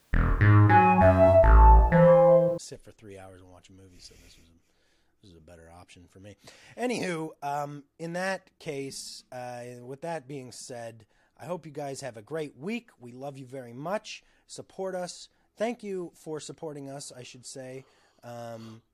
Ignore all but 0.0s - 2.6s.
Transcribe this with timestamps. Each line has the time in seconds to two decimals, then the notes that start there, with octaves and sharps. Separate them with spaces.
0.13 E1
0.41 G#2
0.69 F#3 G#5
1.01 F#2 E5
1.43 A1 A5
1.92 E3 C5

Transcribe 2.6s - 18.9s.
to sit for three hours and watch a movie, so this was a, this was a better option for me. Anywho, um, in that case, uh, with that being said, I hope you guys have a great week. We love you very much. Support us. Thank you for supporting us. I should say. Um,